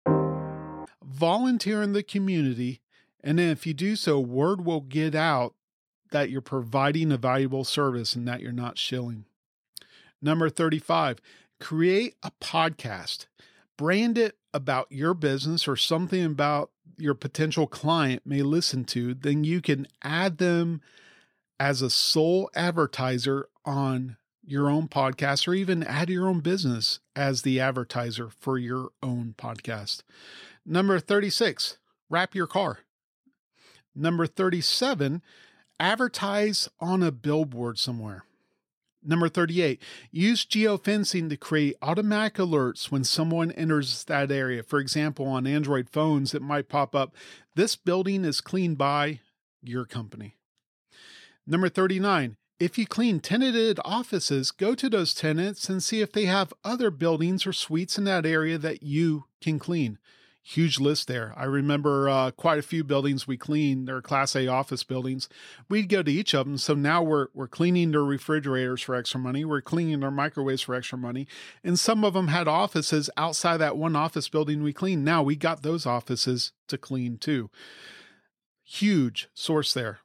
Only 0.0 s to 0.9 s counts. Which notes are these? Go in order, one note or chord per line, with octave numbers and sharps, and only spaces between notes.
D#2 D#3 G3 C4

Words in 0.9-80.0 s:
volunteer in the community. And then if you do so, word will get out that you're providing a valuable service and that you're not shilling. Number 35, create a podcast. Brand it about your business or something about your potential client may listen to. Then you can add them as a sole advertiser on your own podcast or even add your own business as the advertiser for your own podcast. Number 36, wrap your car. Number 37, advertise on a billboard somewhere. Number 38, use geofencing to create automatic alerts when someone enters that area. For example, on Android phones, it might pop up, This building is cleaned by your company. Number 39, if you clean tenanted offices, go to those tenants and see if they have other buildings or suites in that area that you can clean. Huge list there. I remember uh, quite a few buildings we cleaned. They're Class A office buildings. We'd go to each of them. So now we're we're cleaning their refrigerators for extra money. We're cleaning their microwaves for extra money. And some of them had offices outside that one office building we cleaned. Now we got those offices to clean too. Huge source there.